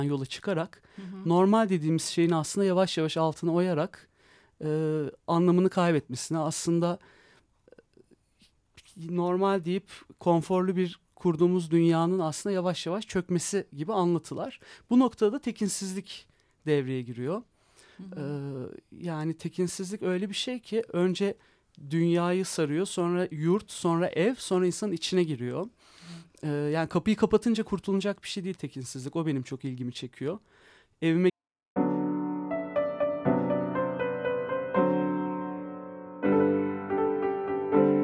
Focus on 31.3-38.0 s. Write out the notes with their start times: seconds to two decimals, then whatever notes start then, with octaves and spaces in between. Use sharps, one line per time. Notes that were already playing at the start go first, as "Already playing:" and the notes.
31.76 D3 F#3 B3 D4
32.51 E5
32.76 D5
33.00 D5
33.25 C3 F#3 B3 D4 E5
33.50 D5
33.75 C5
33.99 B4
34.25 B4
34.49 C5
34.74 D3 F#3 C4 C5
36.23 G2 D3 G3 B4
36.32 A4
36.40 B4
36.90 G4
36.98 A4
37.22 G4
37.48 G4
37.72 D3 G3 C4 A4